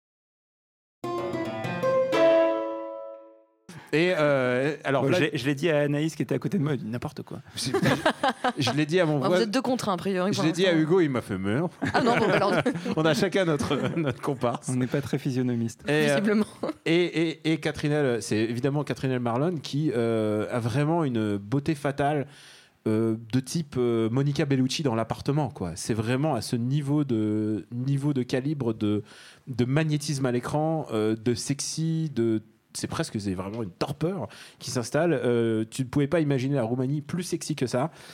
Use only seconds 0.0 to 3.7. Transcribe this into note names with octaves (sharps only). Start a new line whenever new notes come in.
F4
F#2
E4
A2
F3
C5
E4 A4 C#5 E5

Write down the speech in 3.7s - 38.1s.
Et euh, alors, Bon, Vlad- j'ai- je l'ai dit à Anaïs qui était à côté de moi, n'importe quoi. je, je l'ai dit à mon Ah, vous voisin. êtes deux contre un, a priori. Je l'ai dit à. Hugo, il m'a fait meur. Ah non, bon, alors, On a chacun notre, notre comparse. On n'est pas très physionomiste. Et, euh, visiblement. Et, et, et Catherine c'est évidemment Catherine El Marlon qui euh, a vraiment une beauté fatale euh, de type euh, Monica Bellucci dans l'appartement. quoi. C'est vraiment à ce niveau de, calibre de, de magnétisme à l'écran, de sexy, de c'est presque c'est vraiment une torpeur qui s'installe. Euh, tu ne pouvais pas imaginer la Roumanie plus sexy que ça.